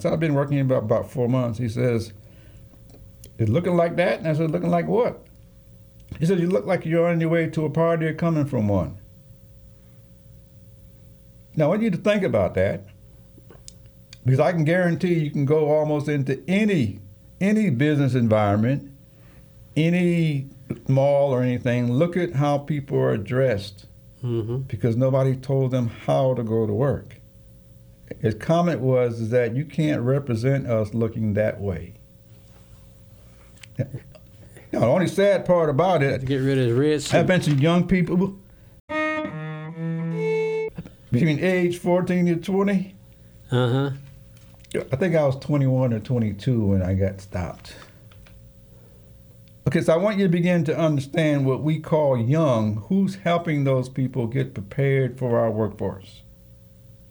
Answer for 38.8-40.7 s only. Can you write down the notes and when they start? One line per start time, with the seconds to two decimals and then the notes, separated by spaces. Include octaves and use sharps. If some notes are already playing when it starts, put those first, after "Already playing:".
38.90 D#4
39.28 D#3
39.73 E3
40.14 A4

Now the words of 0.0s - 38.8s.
said, I've been working here about, about four months. He says, it's looking like that? And I said, looking like what? He said, you look like you're on your way to a party or coming from one. Now, I want you to think about that because I can guarantee you can go almost into any any business environment, any mall or anything. Look at how people are dressed Mm-hmm. because nobody told them how to go to work. His comment was is that you can't represent us looking that way. Now, the only sad part about it, To get rid of his red suit. mentioned young people